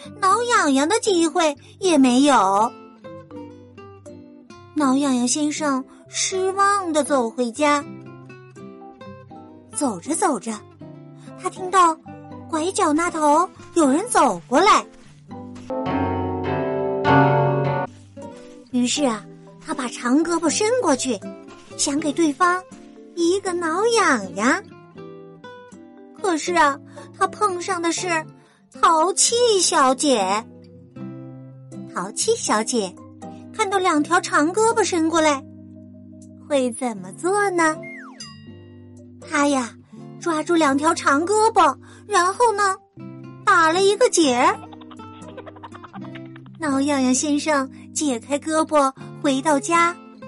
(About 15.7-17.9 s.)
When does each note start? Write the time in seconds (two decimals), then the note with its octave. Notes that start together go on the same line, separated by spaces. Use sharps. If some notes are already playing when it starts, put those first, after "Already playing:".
Already playing: A3 C4 D#4
15.86 F#2 D#3 F#3
16.44 D3 G3 C4 E4 A4
17.04 C#3 F#3 A#3 D4
17.64 F#3 B3 D4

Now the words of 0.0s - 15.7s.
挠痒痒的机会也没有。挠痒痒先生失望的走回家，走着走着，他听到拐角那头有人走过来，